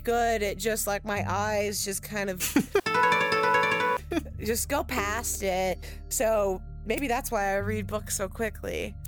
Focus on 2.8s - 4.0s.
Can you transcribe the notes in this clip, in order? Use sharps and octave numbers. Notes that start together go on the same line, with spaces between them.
A4
B4
C#5
D5
C#5
A4
B4
C#5
D5
C#5
B4